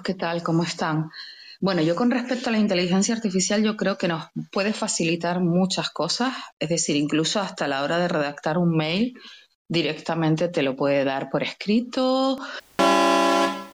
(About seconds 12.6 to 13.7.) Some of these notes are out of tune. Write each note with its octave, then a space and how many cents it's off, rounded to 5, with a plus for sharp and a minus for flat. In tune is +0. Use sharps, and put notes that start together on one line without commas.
G3 +0 C#4 +0 E4 +40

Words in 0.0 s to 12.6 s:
¿Qué tal? ¿Cómo están? Bueno, yo con respecto a la inteligencia artificial, yo creo que nos puede facilitar muchas cosas, es decir, incluso hasta la hora de redactar un mail, directamente te lo puede dar por escrito,